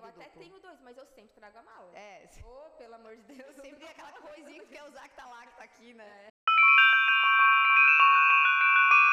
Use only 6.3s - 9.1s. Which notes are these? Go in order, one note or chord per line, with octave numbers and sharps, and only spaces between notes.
E6 D#7
D7
C#6
D#7
G6 F7
G6
G6 D#7
C#6
C#6
C#6
C#6 D7
D#7
F#6 E7
C#6 F7
F#6
C#6 E7
F#6
F#6 D7
F#6
D6 D#7